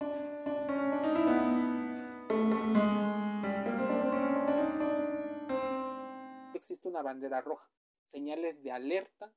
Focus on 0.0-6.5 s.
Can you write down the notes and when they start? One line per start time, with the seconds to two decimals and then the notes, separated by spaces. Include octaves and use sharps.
0.01 D4
0.46 D4
0.69 C#4
0.92 D4
1.04 D#4
1.15 E4
1.27 B3
2.30 A3
2.52 A3
2.75 G#3
3.43 G3
3.66 A#3
3.78 C4
3.89 D4
4.01 C4
4.12 C#4
4.35 D4
4.48 D4
4.57 D#4
4.80 D4
5.49 C4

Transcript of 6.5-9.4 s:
existe una bandera roja, señales de alerta